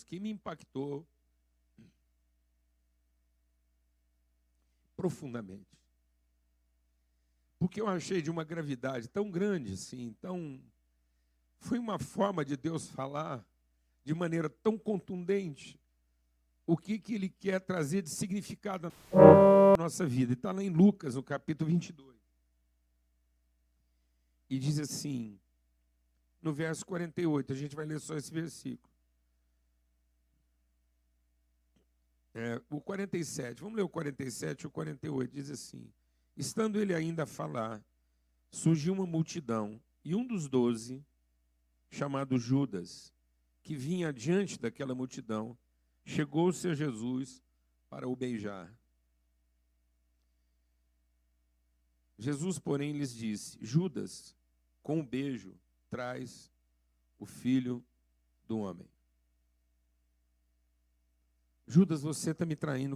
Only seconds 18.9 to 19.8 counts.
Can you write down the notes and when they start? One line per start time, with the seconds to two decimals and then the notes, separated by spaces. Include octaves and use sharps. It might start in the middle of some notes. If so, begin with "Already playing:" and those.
19.14 F#2 D#3 F#3 G3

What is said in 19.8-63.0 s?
nossa vida. E está lá em Lucas, no capítulo 22. E diz assim: no verso 48. A gente vai ler só esse versículo. É, o 47, vamos ler o 47 e o 48, diz assim: Estando ele ainda a falar, surgiu uma multidão, e um dos doze, chamado Judas, que vinha diante daquela multidão, chegou-se a Jesus para o beijar. Jesus, porém, lhes disse: Judas, com o beijo, traz o filho do homem. Judas, você está me traindo